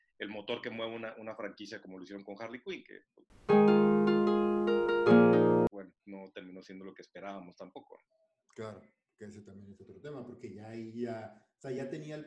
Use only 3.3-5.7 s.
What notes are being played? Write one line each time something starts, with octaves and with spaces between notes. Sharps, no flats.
D#3 G#3 G#4
F4
F4
G#4
A#4
A#4
A#2 F3 A#3 G#4
D#4